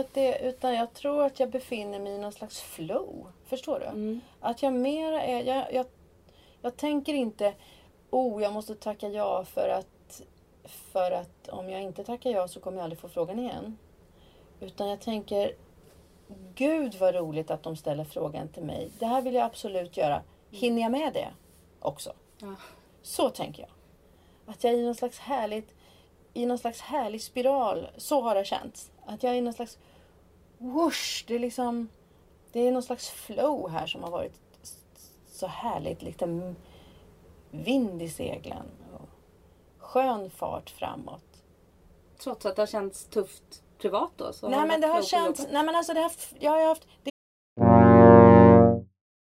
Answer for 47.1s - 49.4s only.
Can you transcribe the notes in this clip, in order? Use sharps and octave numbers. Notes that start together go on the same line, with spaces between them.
F#2 A#2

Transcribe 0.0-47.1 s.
att det utan jag tror att jag befinner mig i någon slags flow. Förstår du? Mm. Att jag mera är, jag, jag, jag tänker inte, oh jag måste tacka ja för att, för att om jag inte tackar ja så kommer jag aldrig få frågan igen. Utan jag tänker, gud vad roligt att de ställer frågan till mig. Det här vill jag absolut göra. Hinner jag med det också? Ja. Så tänker jag. Att jag är i någon slags härligt i någon slags härlig spiral. Så har det känts. Att jag är i någon slags whoosh. Det är liksom det är någon slags flow här som har varit så härligt. Liksom vind i seglen. Och skön fart framåt. Trots att det har känts tufft privat då? Så nej men det har känts, nej men alltså det har, jag har haft, det